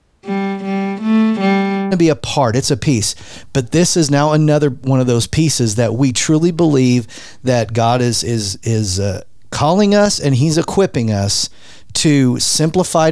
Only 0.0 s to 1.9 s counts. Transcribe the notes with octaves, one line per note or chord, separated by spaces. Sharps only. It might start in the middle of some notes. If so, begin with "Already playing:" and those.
G3
G3
A3
G3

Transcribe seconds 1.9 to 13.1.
to be a part. It's a piece. But this is now another one of those pieces that we truly believe that God is is is uh, calling us and He's equipping us to simplify